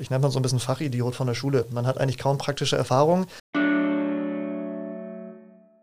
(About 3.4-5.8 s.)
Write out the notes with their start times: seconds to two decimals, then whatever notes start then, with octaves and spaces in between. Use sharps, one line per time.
3.55 F#3 A3 D4